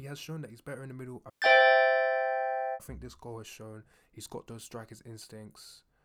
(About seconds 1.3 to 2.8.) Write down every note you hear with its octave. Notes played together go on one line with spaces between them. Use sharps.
C5 E5 G5 G6 A6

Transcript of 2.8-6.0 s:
think this goal has shown he's got those strikers' instincts.